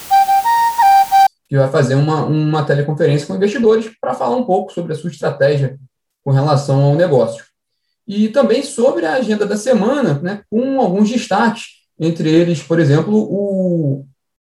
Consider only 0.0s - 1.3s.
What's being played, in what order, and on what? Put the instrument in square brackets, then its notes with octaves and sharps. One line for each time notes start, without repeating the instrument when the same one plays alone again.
[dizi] G5
G5
A#5
A#5
G5
G5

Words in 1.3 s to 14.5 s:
que vai fazer uma, uma teleconferência com investidores para falar um pouco sobre a sua estratégia com relação ao negócio. E também sobre a agenda da semana, né, com alguns destaques, entre eles, por exemplo, o,